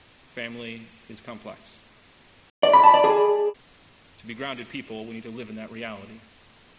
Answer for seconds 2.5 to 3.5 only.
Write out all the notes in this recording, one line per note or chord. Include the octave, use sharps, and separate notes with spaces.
D5
B5
A5
D5
G#4